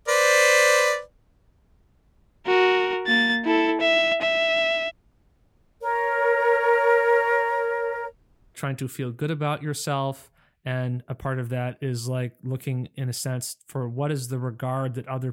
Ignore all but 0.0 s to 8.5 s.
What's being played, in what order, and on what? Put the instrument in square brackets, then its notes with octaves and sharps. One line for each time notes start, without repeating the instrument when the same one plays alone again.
[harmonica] B4 C5 D5
[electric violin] F#4 A#4
A#3 A6
E4 A4
E5
E5
[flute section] A#4 C#5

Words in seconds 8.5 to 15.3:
trying to feel good about yourself. And a part of that is like looking, in a sense, for what is the regard that other